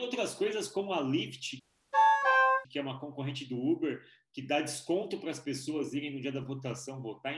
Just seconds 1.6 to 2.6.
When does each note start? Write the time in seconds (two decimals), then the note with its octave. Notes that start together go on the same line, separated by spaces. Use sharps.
1.93 C#5 A5
2.25 C5 G5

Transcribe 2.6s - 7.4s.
que é uma concorrente do Uber, que dá desconto para as pessoas irem no dia da votação votar,